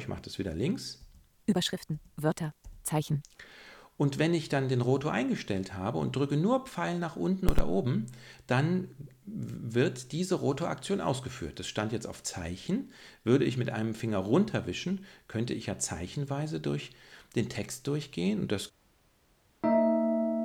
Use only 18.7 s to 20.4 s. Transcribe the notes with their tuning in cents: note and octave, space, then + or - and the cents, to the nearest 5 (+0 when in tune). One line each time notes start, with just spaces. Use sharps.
A#3 -30 D#4 +5 E5 +0